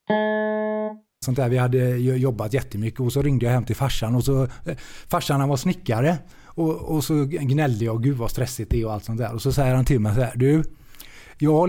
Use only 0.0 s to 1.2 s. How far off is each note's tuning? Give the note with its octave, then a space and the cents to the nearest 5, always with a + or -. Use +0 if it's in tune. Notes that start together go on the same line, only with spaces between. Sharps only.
A3 -45